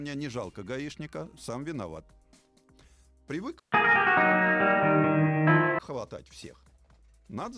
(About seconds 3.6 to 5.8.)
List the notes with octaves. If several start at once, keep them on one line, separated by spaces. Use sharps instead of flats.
A#3 G#4
A#4
A#3 G4
F#4
F#3 D#4
A#3
G3
D#3
D#3
D#3
F3 E4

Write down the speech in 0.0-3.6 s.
мне не жалко гаишника, сам виноват. Привык